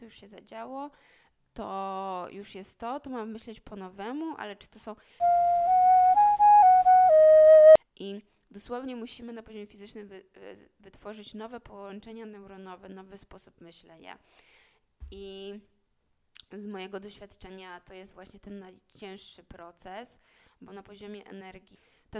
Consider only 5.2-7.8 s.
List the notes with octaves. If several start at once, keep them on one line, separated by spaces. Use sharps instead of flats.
F5
F#5
G#5
G#5
F#5
F#5
D#5